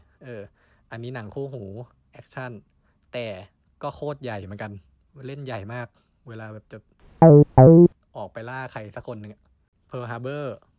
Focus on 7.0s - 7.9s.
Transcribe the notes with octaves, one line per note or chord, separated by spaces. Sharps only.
E3
D3
C3
E3
F3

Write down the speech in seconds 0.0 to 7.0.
เอออันนี้หนังคู่หูแอคชั่นแต่ก็โคตรใหญ่เหมือนกันเล่นใหญ่มากเวลาแบบจะ